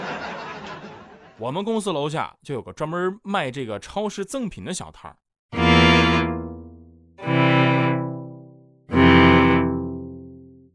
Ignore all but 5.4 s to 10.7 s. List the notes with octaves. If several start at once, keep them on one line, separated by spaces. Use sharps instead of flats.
E2 E3 A#3 F4
C3 E3 G3
F2 C3 E3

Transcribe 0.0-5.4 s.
我们公司楼下就有个专门卖这个超市赠品的小摊儿，